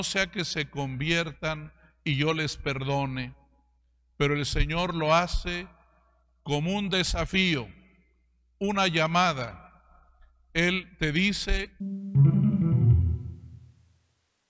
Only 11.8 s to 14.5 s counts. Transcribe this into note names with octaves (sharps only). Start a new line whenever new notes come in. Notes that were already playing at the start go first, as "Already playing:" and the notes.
Already playing: G3
C#3
E3
G3
G#3
G3
E3
B2
A#2
E2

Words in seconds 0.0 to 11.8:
sea que se conviertan y yo les perdone. Pero el Señor lo hace como un desafío, una llamada él te dice,